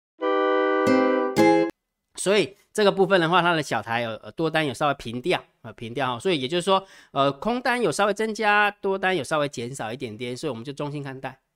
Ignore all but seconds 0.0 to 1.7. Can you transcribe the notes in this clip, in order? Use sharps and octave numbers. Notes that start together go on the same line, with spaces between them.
D#4 G4 B4
C4
E3 G#4 C5